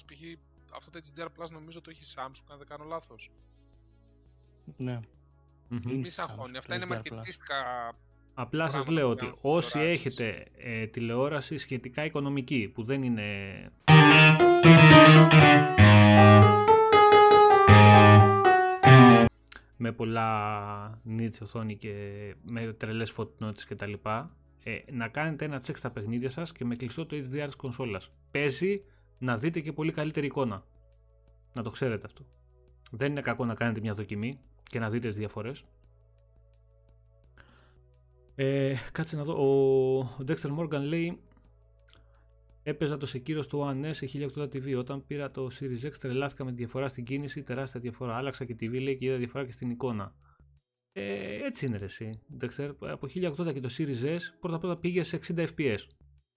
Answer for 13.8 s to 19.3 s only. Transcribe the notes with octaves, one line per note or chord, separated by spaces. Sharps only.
D#3 G4
D3
D#3
F4
E3 E4
D#3
D3 D#4
D#3
E4
D#3
D3 F#4
G#2
G4
G#4
A4
G#4
G#4
G#4
G4
G#2 G#4
G#4
G4
G4
F#4
C3 G4
B2
A#2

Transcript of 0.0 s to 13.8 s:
Π.χ. αυτό το HDR νομίζω το έχει Samsung, αν δεν κάνω λάθος. Ναι. Μμμ. Είναι Μη σ' Samsung, αγχώνει. το Αυτά είναι HDR+. μαρκετίστικα Απλά σας πράγματα λέω που ότι κάνουν όσοι τηλεοράσεις. έχετε ε, τηλεόραση σχετικά οικονομική που δεν είναι